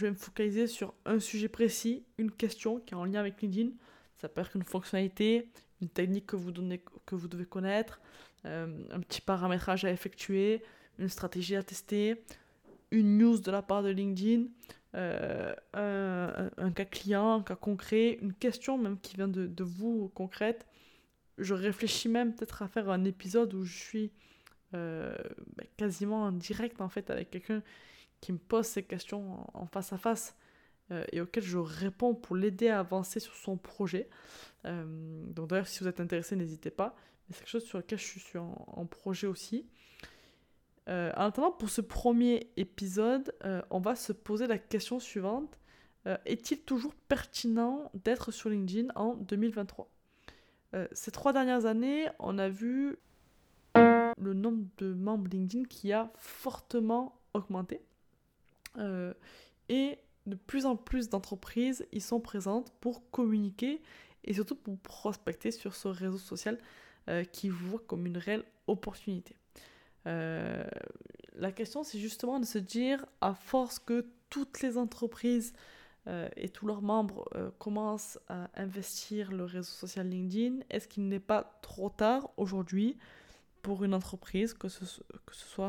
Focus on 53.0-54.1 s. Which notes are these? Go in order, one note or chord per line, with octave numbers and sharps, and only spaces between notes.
A#3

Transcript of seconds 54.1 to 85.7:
le nombre de membres LinkedIn qui a fortement augmenté. et de plus en plus d'entreprises y sont présentes pour communiquer et surtout pour prospecter sur ce réseau social euh, qui voit comme une réelle opportunité. Euh, la question, c'est justement de se dire, à force que toutes les entreprises euh, et tous leurs membres commencent à investir le réseau social LinkedIn, est-ce qu'il n'est pas trop tard aujourd'hui pour une entreprise, que ce, soit